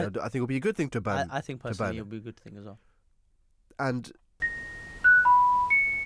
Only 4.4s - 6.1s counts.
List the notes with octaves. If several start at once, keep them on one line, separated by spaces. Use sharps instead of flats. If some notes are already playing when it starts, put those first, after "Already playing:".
A#6
F#6
B5
C#7